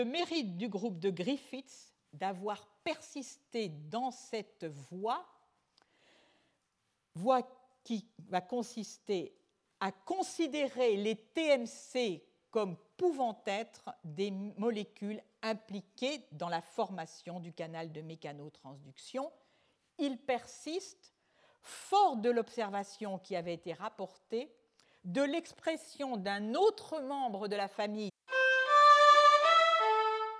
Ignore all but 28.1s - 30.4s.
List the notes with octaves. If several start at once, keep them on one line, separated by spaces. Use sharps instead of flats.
C5
D5
E5
A4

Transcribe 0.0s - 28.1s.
mérite du groupe de Griffiths d'avoir persisté dans cette voie, voie qui va consister à considérer les TMC comme pouvant être des molécules impliquées dans la formation du canal de mécanotransduction. Il persiste, fort de l'observation qui avait été rapportée, de l'expression d'un autre membre de la famille